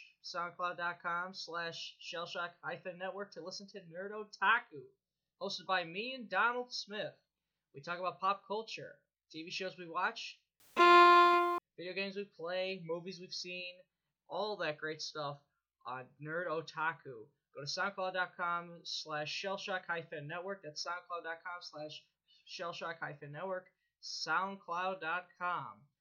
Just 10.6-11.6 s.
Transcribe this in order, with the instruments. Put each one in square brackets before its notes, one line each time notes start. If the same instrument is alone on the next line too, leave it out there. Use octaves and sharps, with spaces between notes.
[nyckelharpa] F4